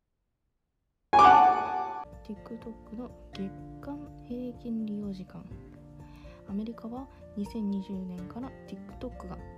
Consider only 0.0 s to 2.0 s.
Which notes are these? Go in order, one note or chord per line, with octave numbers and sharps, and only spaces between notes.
G#5
D6
F#5
A5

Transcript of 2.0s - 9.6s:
TikTok の月 間平均利用時間。アメリカは2020年から TikTok が